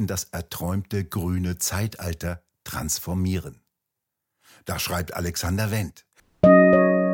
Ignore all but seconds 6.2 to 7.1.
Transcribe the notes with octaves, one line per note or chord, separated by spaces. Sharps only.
F#3 C#4 D#5
C#5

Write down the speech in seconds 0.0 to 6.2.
in das erträumte grüne Zeitalter transformieren. Da schreibt Alexander Wendt.